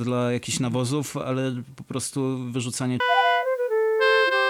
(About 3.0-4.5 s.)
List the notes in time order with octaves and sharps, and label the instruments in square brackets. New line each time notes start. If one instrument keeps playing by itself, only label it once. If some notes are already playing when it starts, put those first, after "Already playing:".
Already playing: [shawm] B4
[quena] F5
G5
F5
C5
B4
A4
[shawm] C5
[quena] F4
[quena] G4 [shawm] C5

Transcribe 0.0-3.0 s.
dla jakichś nawozów, ale po prostu wyrzucanie